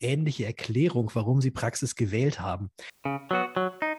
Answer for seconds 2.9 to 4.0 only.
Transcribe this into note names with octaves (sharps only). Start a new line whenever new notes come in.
C#3
F#3 B3 F#4
F#3
D#4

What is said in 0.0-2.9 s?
ähnliche Erklärung, warum sie Praxis gewählt haben.